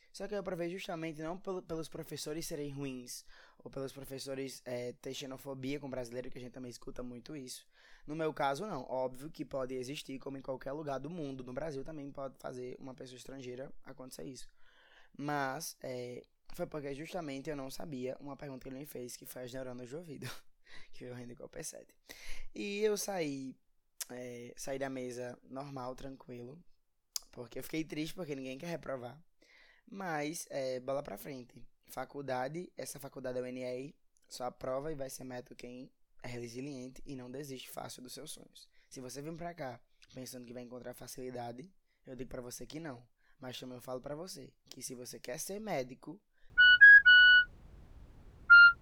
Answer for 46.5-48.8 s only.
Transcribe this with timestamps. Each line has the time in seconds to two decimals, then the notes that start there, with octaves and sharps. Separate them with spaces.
46.57 F#6
46.80 G#6
47.05 F#6
48.50 F6